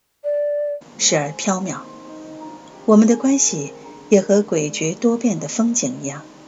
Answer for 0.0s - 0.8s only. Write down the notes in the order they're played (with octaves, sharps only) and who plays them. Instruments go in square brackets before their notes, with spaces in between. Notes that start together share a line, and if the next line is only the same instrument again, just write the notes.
[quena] D5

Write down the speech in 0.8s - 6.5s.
时而飘渺。我们的关系也和诡谲多变的风景一样，